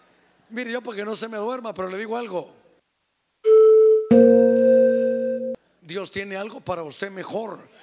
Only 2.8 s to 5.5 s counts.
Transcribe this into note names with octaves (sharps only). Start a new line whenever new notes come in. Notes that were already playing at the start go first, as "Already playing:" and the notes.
A4
A#3 C5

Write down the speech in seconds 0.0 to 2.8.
Mire, yo para que no se me duerma, pero le digo algo.